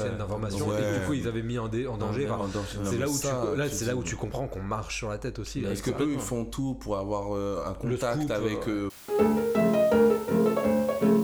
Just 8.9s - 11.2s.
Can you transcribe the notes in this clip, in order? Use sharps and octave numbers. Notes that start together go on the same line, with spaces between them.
G#4
D2 A4
A#4
C#3 F3 A3 E5
D#5
D2 A#4
A4
C#3 F3 A3 A#4
A4
C#5
D2 C5
C#5
C#3 F3 A3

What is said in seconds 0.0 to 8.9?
chaîne d'information Ouais. et du coup ils avaient mis en, dé- en danger. Enfin, c'est là où ça, tu là c'est là où tu comprends qu'on marche sur la tête aussi. Parce que eux ils font tout pour avoir euh, un contact scoop, avec euh, euh,